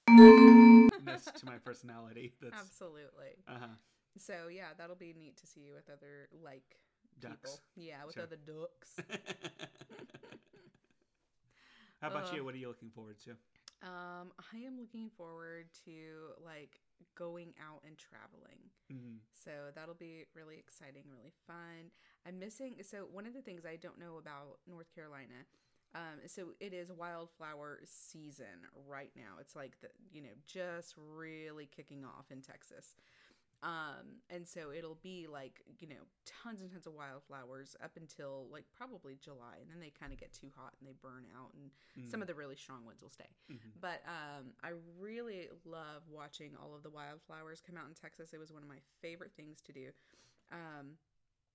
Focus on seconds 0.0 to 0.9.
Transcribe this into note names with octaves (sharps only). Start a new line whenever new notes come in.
A#3
A4
C4
A#3
A#3